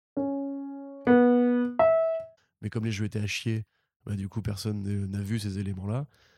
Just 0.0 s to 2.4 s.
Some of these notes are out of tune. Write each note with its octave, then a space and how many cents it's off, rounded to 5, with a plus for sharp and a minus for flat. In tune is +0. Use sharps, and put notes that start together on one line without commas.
C#4 +0
B3 -20
E5 -20